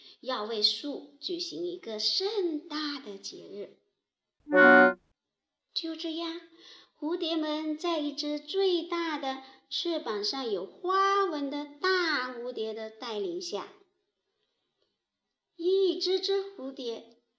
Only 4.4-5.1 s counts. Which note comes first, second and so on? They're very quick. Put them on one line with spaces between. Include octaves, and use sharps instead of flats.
D4 F#3 F#4 F4 B3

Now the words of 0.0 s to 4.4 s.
要为树举行一个盛大的节日。